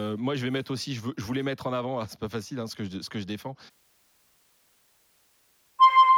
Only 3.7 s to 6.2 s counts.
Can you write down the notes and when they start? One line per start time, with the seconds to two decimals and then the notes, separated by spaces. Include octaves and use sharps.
5.81 C6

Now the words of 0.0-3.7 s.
moi, je vais mettre aussi, je, veux- je voulais mettre en avant, c'est pas facile hein, ce, que je, ce que je défends,